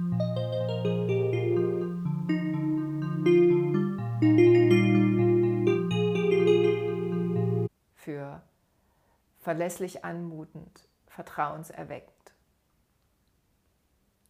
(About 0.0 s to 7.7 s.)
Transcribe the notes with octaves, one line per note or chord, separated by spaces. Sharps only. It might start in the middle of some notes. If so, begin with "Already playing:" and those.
Already playing: F3
A#2
D#5
A#2 C5
C5
A#2
A#4
F3 G#4
A#2 G4
A#2 F4
F3
F3
D3
F3 D#4
D3
F3
F3
F3 F4
D3
G3
A#2
A#2 D#4
F4
A#2
D#4
G3 F4
G3
A#2
A#2
F3 G4
A#2 G#4
F3 G4
F4
F3
G#4
F3 F4
F3
F3
A#2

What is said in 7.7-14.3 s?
für verlässlich anmutend, vertrauenserweckend.